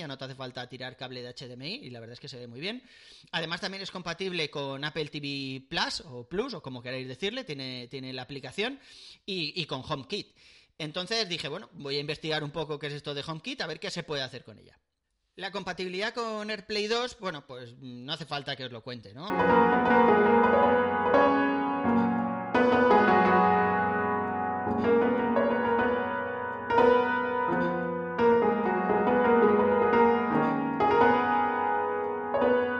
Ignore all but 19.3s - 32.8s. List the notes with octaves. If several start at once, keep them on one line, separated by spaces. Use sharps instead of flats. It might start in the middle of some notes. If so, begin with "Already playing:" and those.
Already playing: F3 F#3 C#4 F#4 G#4
B4
A#3 A#4
B3 B4
B4
A#3 A#4
G#3 G#4
A#3 A#4
B4
C#5
B3 B4
B4
C#4 C#5
A#2 F#3 A#3
B3 B4
B3 B4
G#3 G#4
F#3 F#4
F#3 F#4
A#2 G#3 C#4
A#3 A#4
B3 B4
A#3 A#4
C#5
B4
A#4
B3 B4
A#4
B3 B4
F3 B3
A#3 A#4
A#4
G#3 G#4
F#3 F#4
G#3 G#4
B3 B4
A#3 A#4
G#3 G#4
B4
A#4
G#4
A#3 A#4
D#3 A#3 C#4
G#4
A#4
B3 B4
C#5
B3 B4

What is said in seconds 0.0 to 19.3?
ya no te hace falta tirar cable de HDMI y la verdad es que se ve muy bien. Además también es compatible con Apple TV Plus o Plus o como queráis decirle, tiene, tiene la aplicación y, y con HomeKit. Entonces dije, bueno, voy a investigar un poco qué es esto de HomeKit, a ver qué se puede hacer con ella. La compatibilidad con AirPlay 2, bueno, pues no hace falta que os lo cuente, ¿no?